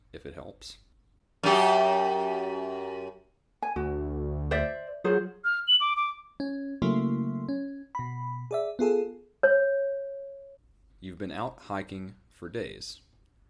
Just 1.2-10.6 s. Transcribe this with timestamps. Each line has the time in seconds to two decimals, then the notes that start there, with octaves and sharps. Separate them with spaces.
1.43 F#2 G4
3.62 G#5
3.76 D2 F#4
4.51 C5 D5 E5
5.04 F#3 F4 G#4 C5
5.45 F6
5.68 F#7
5.81 D6
5.96 D6
6.40 C#4
6.82 C#3 F#3 A3 A#3 E4 C6
7.49 C#4
7.95 B2 B5
8.51 G#4 D5 E5
8.79 B3 F4 G#4 A4
9.43 C#5